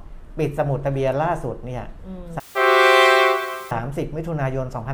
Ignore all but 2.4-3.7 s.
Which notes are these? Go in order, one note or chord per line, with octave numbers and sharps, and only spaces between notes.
F#4 G4 C5 E5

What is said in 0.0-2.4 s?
ปิดสมุดทะเบียนล่าสุดเนี่ยอืม